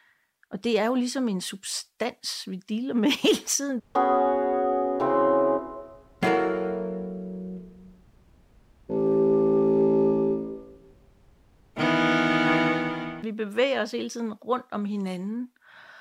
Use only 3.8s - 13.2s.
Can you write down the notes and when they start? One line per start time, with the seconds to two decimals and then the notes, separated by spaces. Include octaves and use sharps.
3.95 B3 C#4 F#4 G#4
5.00 C#3 E3 C4
6.23 F#3 A#3 E4 F#4 A4 A#4
8.90 A1 G4
11.77 D#3 E3 B3